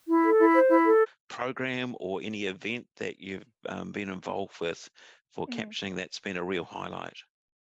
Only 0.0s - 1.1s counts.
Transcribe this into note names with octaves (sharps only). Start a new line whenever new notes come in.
E4
A4
E4
C5
E4
A4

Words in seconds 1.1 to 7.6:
program or any event that you've um, been involved with for Mhm. captioning that's been a real highlight